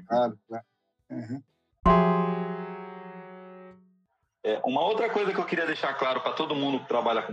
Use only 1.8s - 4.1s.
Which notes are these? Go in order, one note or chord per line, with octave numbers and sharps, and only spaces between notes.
F3 F#3 G4 G#4 E5 C6